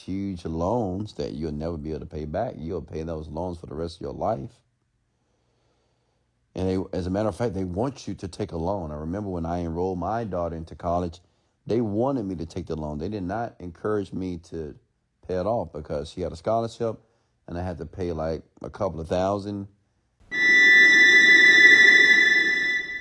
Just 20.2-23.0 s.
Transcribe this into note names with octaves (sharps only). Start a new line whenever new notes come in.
A6 B6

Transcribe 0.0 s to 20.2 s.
huge loans that you'll never be able to pay back. You'll pay those loans for the rest of your life. And they, as a matter of fact, they want you to take a loan. I remember when I enrolled my daughter into college, they wanted me to take the loan. They did not encourage me to pay it off because she had a scholarship and I had to pay like a couple of thousand